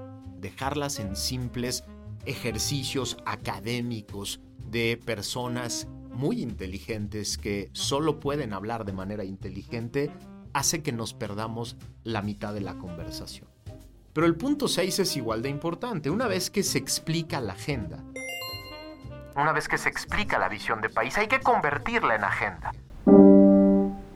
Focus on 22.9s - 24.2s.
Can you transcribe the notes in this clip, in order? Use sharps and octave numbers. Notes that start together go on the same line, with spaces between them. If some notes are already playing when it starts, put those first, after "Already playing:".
G3 D4 G4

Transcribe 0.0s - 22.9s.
Dejarlas en simples ejercicios académicos de personas muy inteligentes que solo pueden hablar de manera inteligente hace que nos perdamos la mitad de la conversación. Pero el punto 6 es igual de importante. Una vez que se explica la agenda, una vez que se explica la visión de país, hay que convertirla en agenda.